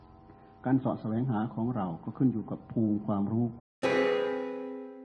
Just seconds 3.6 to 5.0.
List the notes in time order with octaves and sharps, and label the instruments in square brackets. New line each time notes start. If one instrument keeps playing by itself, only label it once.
[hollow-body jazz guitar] C4 G#4 B4